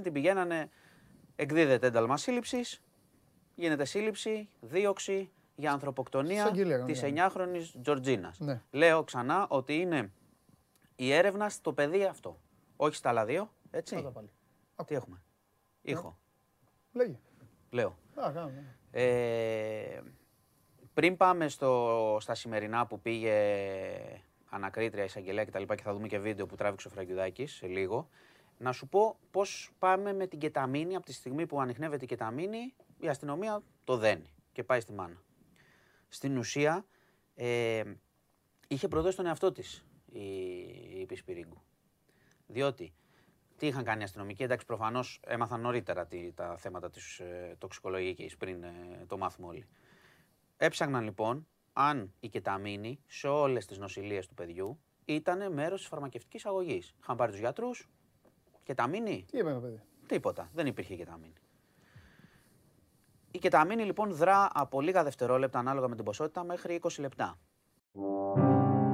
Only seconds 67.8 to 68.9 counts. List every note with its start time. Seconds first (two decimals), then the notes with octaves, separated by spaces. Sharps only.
67.97 G2
68.35 G#2 C3 G3 C#4 G4